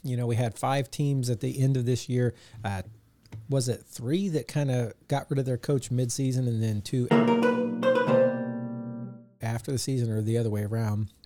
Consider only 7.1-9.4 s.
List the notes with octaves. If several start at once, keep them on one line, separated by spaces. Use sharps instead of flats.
B1 A#2 G3 A#3 E4
A#4
B4
C5
B4
C2 B2 G3 A#3 C5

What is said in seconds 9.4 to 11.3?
after the season or the other way around?